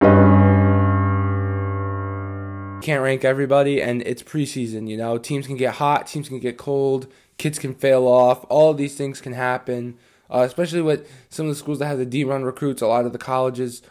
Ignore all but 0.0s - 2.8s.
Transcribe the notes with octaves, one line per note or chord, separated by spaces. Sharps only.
G2 C#4 B4 D#5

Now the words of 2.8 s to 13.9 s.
can't rank everybody, and it's preseason. You know, teams can get hot, teams can get cold, kids can fail off. All these things can happen. Uh, especially with some of the schools that have the D1 recruits, a lot of the colleges,